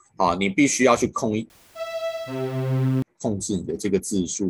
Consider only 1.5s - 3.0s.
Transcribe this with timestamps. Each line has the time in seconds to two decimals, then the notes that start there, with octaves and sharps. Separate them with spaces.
1.74 E5
2.26 C3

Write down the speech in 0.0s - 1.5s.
啊，你必须要去控